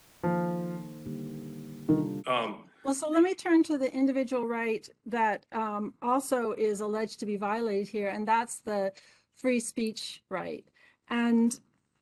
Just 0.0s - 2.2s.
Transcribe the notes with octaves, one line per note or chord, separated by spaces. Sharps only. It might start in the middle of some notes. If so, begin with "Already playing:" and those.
D#3 F3 A#3 D#4 A4 C5
D3 G3 A#3 D#4 G4
C3 D#3 G3 D4 F4 A4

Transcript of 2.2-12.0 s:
Um, well, so let me turn to the individual right that um, also is alleged to be violated here, and that's the free speech right. And